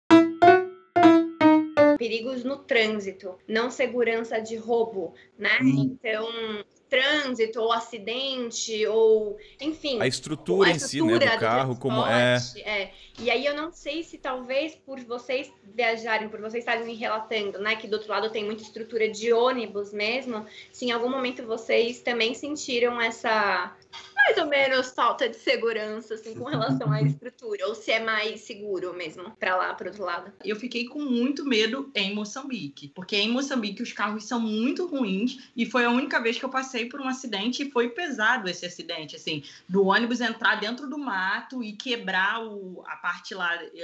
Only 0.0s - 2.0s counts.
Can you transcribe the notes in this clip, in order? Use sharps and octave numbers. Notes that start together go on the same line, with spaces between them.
E4
F4
F#4
F4
E4
D#4
D4